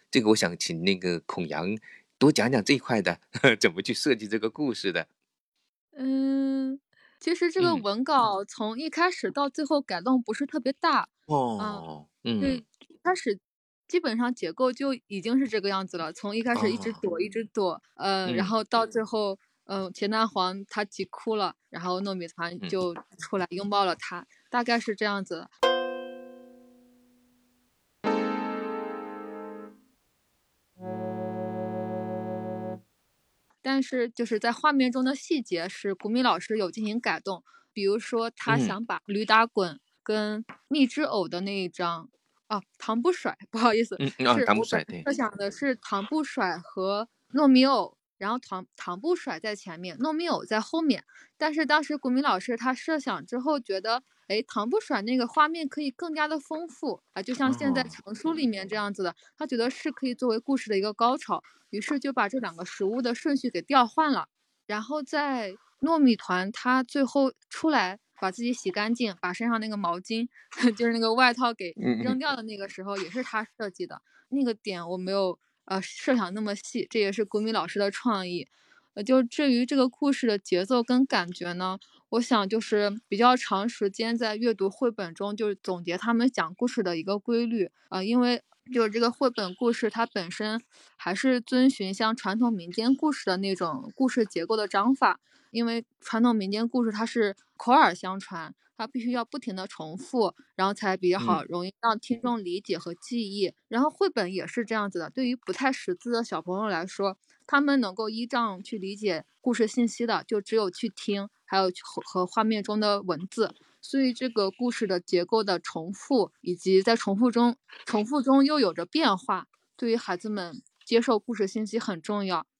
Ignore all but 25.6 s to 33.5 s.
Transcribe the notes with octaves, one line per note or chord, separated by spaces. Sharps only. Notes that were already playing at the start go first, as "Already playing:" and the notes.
B3 F4 C5
G#3 A#3 C4 D#4 A4
A2 F#3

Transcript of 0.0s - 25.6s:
这个我想请那个孔阳多讲讲这一块的，怎么去设计这个故事的。嗯，其实这个文稿从一开始到最后改动不是特别大哦。嗯，对，开始基本上结构就已经是这个样子了。从一开始一直躲一直躲，呃，然后到最后，嗯，钱蛋黄他急哭了，然后糯米团就出来拥抱了他，大概是这样子。